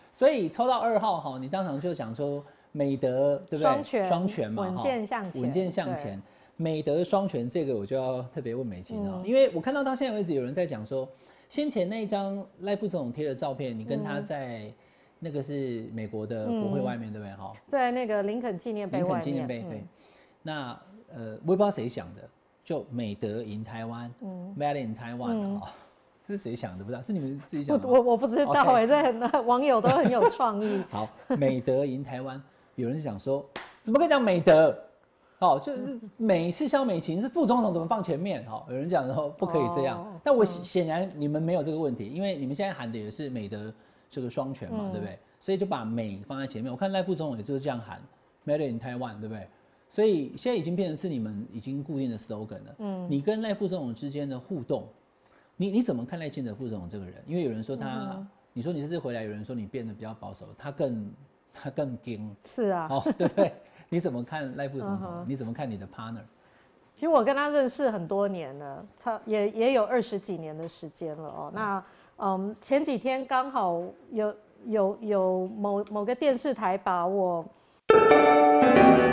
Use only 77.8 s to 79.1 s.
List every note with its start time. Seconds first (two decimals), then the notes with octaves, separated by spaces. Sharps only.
77.90 A4
78.11 D4 A4 D5 F#5
78.62 B3 C4
78.76 E2 A#3 F#4 G4 D#5 G5
78.94 B3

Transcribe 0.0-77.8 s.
所以抽到二号哈，你当场就讲说美德，对不对？双全，双全嘛，稳健向前，稳健向前。美德双全，这个我就要特别问美琴了，因为我看到到现在为止，有人在讲说，先前那一张赖副总统贴的照片，你跟他在。那个是美国的国会外面，对不对？哈，在那个林肯纪念碑外面。林肯纪念碑，对。那呃，我也不知道谁想的，就美德赢台湾，Made in Taiwan 哈，是谁想的？不知道，是你们自己想的。我我不知道哎，这很 网友都很有创意。好，美德赢台湾，有人想说，怎么可以讲美德？哦，就是美是肖美琴，是副总统怎么放前面？哈，有人讲说不可以这样，但我显然你们没有这个问题，因为你们现在喊的也是美德。这个双全嘛，对不对？所以就把美放在前面。我看赖副总统也就是这样喊，Made in Taiwan，对不对？所以现在已经变成是你们已经固定的 slogan 了。嗯，你跟赖副总统之间的互动，你你怎么看赖清德副总统这个人？因为有人说他，你说你这次回来，有人说你变得比较保守，他更他更硬。是啊，哦，对不对？你怎么看赖副总统？你怎么看你的 partner？其实我跟他认识很多年了，差也也有二十几年的时间了哦。那嗯，前几天刚好有有有某某个电视台把我